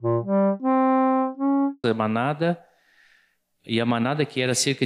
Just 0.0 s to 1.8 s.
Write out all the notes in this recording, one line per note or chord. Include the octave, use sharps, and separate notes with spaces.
A#2
G3
C4
C#4